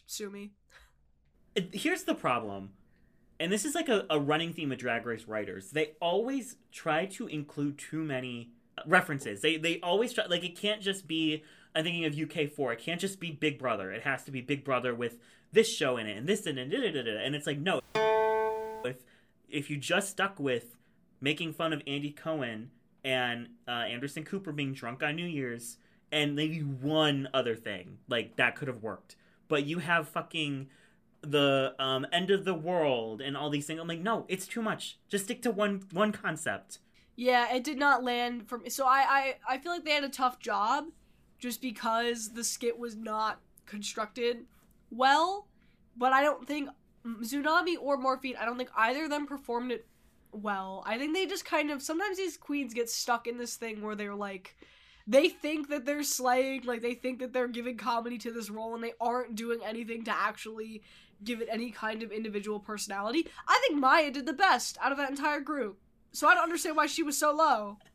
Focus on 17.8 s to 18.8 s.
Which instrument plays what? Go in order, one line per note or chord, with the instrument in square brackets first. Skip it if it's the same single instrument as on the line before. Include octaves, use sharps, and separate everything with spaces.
[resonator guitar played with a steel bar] A3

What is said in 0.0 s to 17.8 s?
Sue me. Here's the problem, and this is like a, a running theme of Drag Race writers. They always try to include too many uh, references. They they always try like it can't just be. I'm thinking of UK four. It can't just be Big Brother. It has to be Big Brother with this show in it and this and and and it's like no.